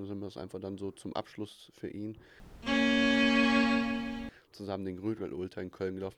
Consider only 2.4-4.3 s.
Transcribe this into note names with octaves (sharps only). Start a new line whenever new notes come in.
A#3 C#4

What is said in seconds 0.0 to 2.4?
Und dann sind wir das einfach dann so zum Abschluss für ihn